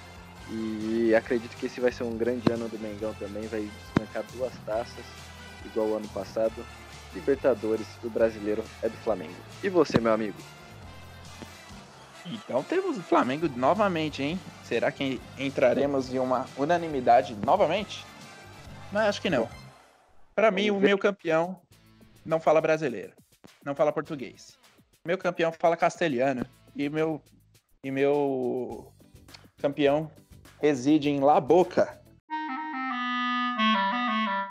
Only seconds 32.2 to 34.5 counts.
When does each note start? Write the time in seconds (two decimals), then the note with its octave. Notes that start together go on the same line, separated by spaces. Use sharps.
32.31 D#4
32.49 C4
32.57 D#4
32.73 C4
32.91 B3
33.58 A3
33.74 G3
33.92 B3
34.08 A3
34.26 G3